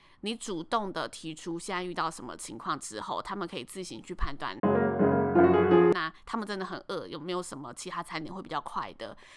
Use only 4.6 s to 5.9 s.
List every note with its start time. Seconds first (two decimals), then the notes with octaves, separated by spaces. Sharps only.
4.63 F#2 C#3 F#3 G#3
4.75 A#3
4.99 F#2 C#3 F#3 G#3
5.11 A#3
5.35 F#2 F3 F4
5.44 F#4
5.53 G#4
5.63 F#4
5.71 F3 G#4